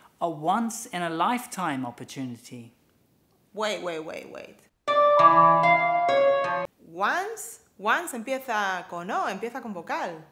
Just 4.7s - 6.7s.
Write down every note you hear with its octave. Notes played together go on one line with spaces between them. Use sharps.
D5
E3
F5
C#5
F3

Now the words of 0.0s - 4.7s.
a once in a lifetime opportunity. Wait, wait, wait, wait.